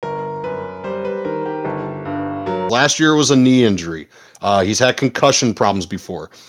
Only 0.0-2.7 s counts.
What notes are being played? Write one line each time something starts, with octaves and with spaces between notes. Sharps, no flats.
G1 A#4
F#2 B4
G3 C5
B4
D#3 A#4
G4
G1 A4
G2
F#3 A#4